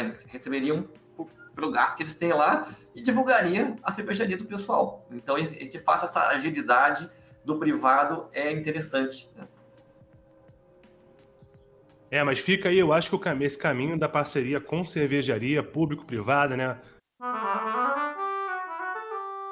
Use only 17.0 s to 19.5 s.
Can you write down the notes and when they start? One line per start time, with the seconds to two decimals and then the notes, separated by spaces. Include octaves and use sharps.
17.22 B3
17.33 A3
17.43 G3
17.54 A3
17.65 A3
17.75 B3
17.85 C#4
17.95 D4
18.17 G4
18.48 F#4
18.69 E4
18.79 F#4
18.95 A4
19.11 G4